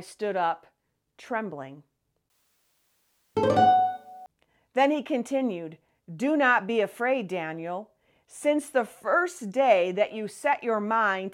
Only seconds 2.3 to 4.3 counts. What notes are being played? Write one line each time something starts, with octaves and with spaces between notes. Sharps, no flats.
A4
C5
D5
F#5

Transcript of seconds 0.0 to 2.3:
stood up trembling.